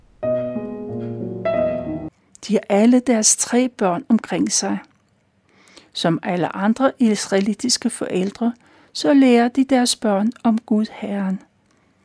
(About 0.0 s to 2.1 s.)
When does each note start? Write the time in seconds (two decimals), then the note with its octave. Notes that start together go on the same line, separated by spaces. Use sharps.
0.23 B2 D#5
0.55 G#3
0.89 A#2
1.20 F#3
1.45 E5
1.53 E2 D#5
1.86 D#3